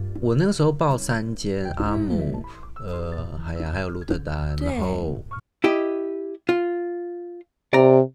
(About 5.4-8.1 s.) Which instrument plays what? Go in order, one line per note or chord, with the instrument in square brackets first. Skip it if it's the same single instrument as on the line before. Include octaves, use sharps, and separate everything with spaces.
[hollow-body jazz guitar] E4 G4 D#5
F4
[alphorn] C3 [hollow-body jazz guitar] D5 A#5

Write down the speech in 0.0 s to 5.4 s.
我那个时候报三间阿姆，呃，海牙还有鹿特丹，然后